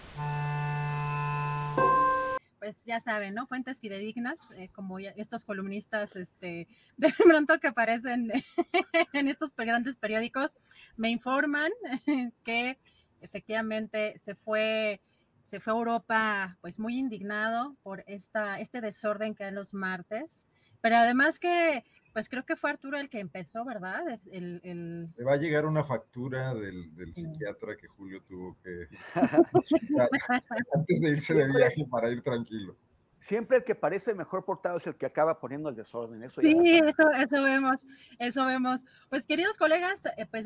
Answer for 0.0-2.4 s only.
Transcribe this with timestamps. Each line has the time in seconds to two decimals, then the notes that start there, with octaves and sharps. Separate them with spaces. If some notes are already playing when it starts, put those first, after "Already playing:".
0.14 D3
1.78 C5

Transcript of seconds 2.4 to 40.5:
pues ya saben, ¿no? Fuentes fidedignas, eh, como ya estos columnistas, este, de pronto que aparecen en estos grandes periódicos, me informan que efectivamente se fue, se fue a Europa, pues muy indignado por esta, este desorden que hay los martes, pero además que, pues creo que fue Arturo el que empezó, ¿verdad? El, el, Le va a llegar una factura del, del psiquiatra que Julio tuvo que antes de irse de viaje para ir tranquilo. Siempre el que parece mejor portado es el que acaba poniendo el desorden. Eso Sí, eso, eso vemos, eso vemos. Pues queridos colegas, eh, pues